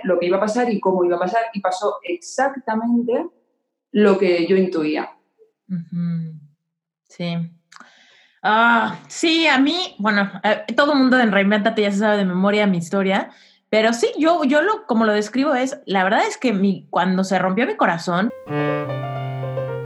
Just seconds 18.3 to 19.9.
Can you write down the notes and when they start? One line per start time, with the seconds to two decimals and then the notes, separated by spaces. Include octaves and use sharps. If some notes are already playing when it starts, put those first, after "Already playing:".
Already playing: C5
18.49 D3
18.59 D5
18.68 C5
18.89 C3 D5
19.03 F5
19.16 F5
19.43 C5
19.57 C5
19.68 A#4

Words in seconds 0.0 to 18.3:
lo que iba a pasar y cómo iba a pasar, y pasó exactamente lo que yo intuía. Sí. Ah, sí, a mí, bueno, eh, todo el mundo en Reinventate ya se sabe de memoria mi historia, pero sí, yo, yo lo, como lo describo es, la verdad es que mi, cuando se rompió mi corazón